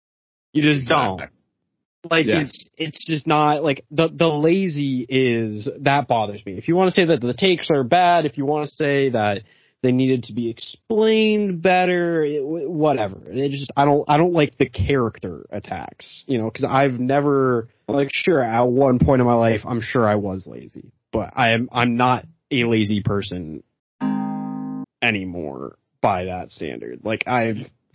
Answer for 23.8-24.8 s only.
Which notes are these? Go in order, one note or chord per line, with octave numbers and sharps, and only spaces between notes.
D#3 G#3 C4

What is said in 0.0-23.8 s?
You just don't. Like Yeah. it's it's just not like the the lazy is that bothers me. If you want to say that the takes are bad, if you want to say that they needed to be explained better, it, whatever. It just I don't I don't like the character attacks, you know, because I've never like sure at one point in my life I'm sure I was lazy, but I am I'm not a lazy person